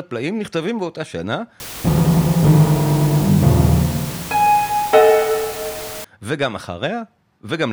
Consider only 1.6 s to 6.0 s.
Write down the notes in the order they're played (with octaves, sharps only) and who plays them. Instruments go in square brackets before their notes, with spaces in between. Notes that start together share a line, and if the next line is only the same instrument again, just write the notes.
[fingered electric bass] G#1 D2 E3 F3
G#1 D3 D#3
F#1 G2
D#2 A#2 C#3 F3
[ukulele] G#5
A4 D#5 F#5